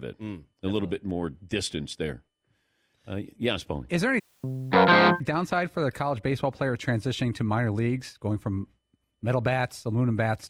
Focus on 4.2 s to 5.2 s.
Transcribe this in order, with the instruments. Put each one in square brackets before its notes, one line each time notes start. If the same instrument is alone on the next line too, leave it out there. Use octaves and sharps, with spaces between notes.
[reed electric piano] C3
[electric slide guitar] F#2 [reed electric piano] A#4 B4 F5
[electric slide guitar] G#2 F3 [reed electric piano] A5 C6 G6